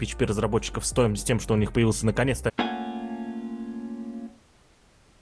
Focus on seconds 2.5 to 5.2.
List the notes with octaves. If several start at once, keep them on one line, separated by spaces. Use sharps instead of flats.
A3 A#3 C#4 F4 F#5 G#5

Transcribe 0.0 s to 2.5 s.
PHP-разработчиков с тем, что у них появился наконец-то